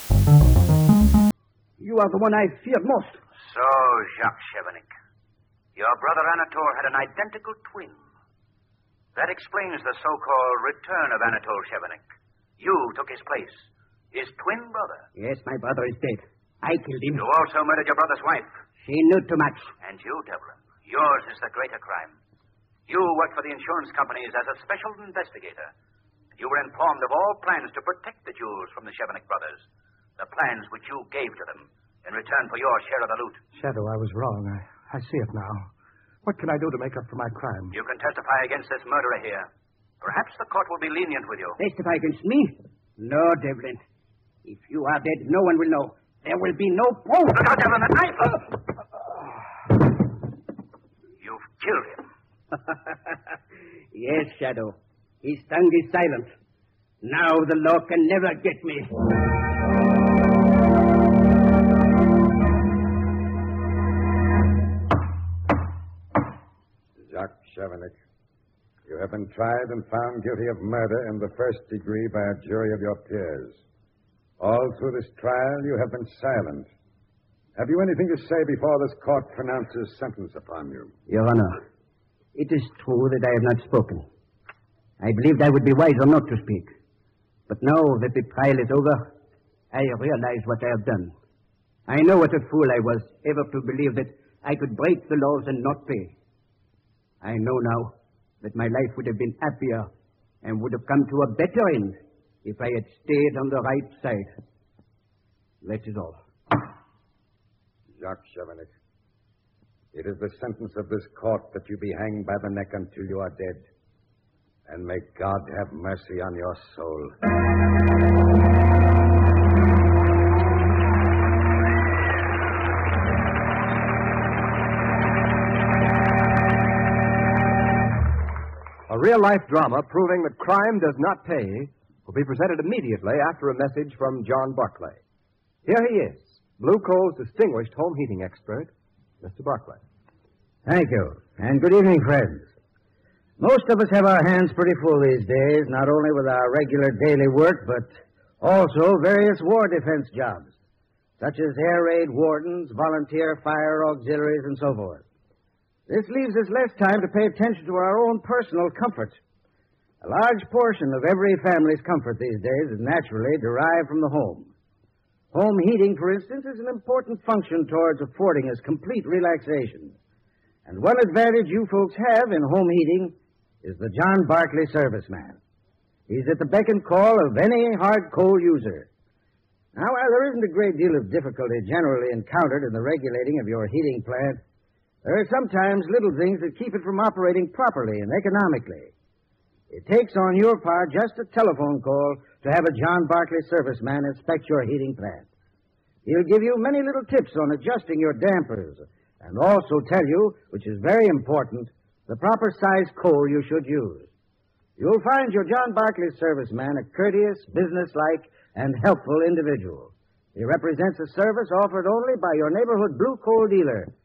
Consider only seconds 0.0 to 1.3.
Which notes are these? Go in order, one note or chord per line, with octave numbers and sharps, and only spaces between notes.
G1
D3
B1
F2
D#3
G#3
C#2
G#3